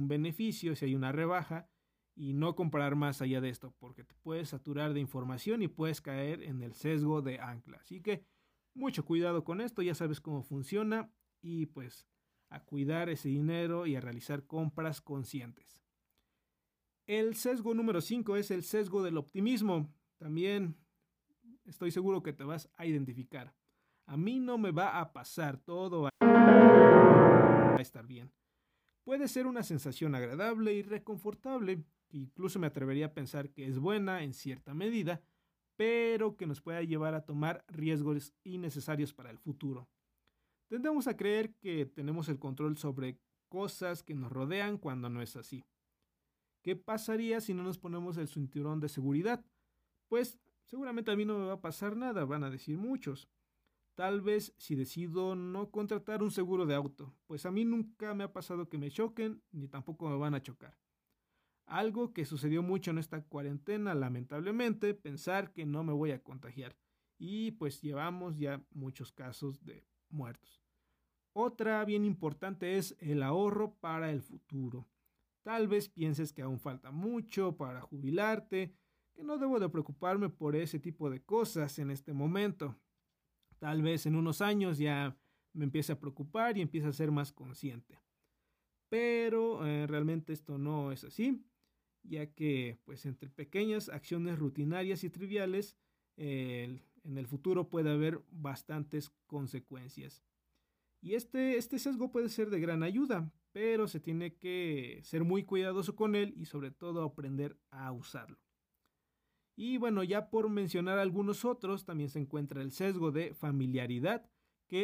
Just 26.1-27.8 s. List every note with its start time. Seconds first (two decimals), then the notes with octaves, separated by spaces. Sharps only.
26.21 G#3 A#3
26.35 G#3 A#3
26.48 A3 B3
26.61 G#3 A#3
26.74 E3 F#3
26.91 D#3 F3
27.09 D3 E3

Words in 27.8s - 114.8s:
a estar bien. Puede ser una sensación agradable y reconfortable, que incluso me atrevería a pensar que es buena en cierta medida, pero que nos puede llevar a tomar riesgos innecesarios para el futuro. Tendemos a creer que tenemos el control sobre cosas que nos rodean cuando no es así. ¿Qué pasaría si no nos ponemos el cinturón de seguridad? Pues seguramente a mí no me va a pasar nada, van a decir muchos. Tal vez si decido no contratar un seguro de auto, pues a mí nunca me ha pasado que me choquen ni tampoco me van a chocar. Algo que sucedió mucho en esta cuarentena, lamentablemente, pensar que no me voy a contagiar. Y pues llevamos ya muchos casos de muertos. Otra bien importante es el ahorro para el futuro. Tal vez pienses que aún falta mucho para jubilarte, que no debo de preocuparme por ese tipo de cosas en este momento. Tal vez en unos años ya me empiece a preocupar y empiece a ser más consciente. Pero eh, realmente esto no es así, ya que pues entre pequeñas acciones rutinarias y triviales en el futuro puede haber bastantes consecuencias. Y este, este sesgo puede ser de gran ayuda, pero se tiene que ser muy cuidadoso con él y sobre todo aprender a usarlo. Y bueno, ya por mencionar algunos otros, también se encuentra el sesgo de familiaridad, que